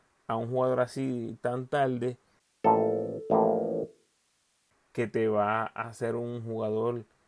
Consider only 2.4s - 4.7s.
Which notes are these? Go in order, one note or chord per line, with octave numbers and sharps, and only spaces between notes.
A1 A2 F3 A#3 A4
A1 A2 F3 A#3